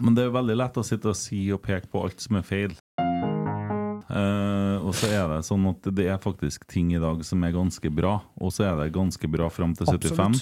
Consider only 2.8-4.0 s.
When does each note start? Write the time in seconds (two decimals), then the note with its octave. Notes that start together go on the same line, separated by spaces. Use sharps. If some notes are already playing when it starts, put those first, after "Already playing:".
2.98 F2 F5
3.22 D#3 G#3
3.46 G#2
3.70 G#3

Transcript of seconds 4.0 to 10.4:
Eh, og så er det sånn at det er faktisk ting i dag som er ganske bra, og så er det ganske bra fram til 75.